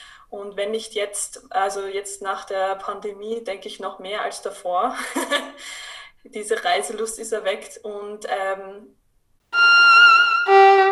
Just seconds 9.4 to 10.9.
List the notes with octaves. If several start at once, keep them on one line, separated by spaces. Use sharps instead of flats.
F6
G4